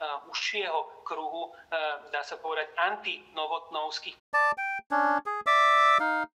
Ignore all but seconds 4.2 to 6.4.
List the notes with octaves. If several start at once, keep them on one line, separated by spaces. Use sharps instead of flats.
D5 A5
G5
C#4 D4
G#4
D5 E5 D6 E6
D#4 F5